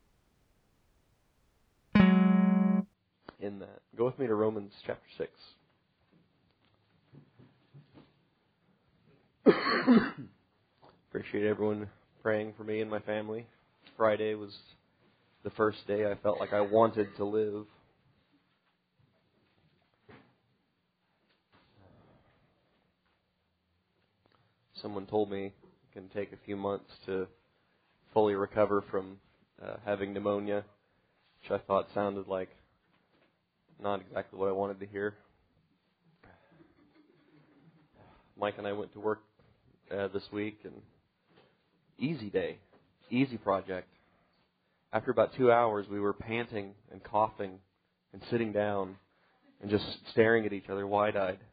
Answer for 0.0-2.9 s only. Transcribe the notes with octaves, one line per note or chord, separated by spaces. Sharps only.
F#3 G#3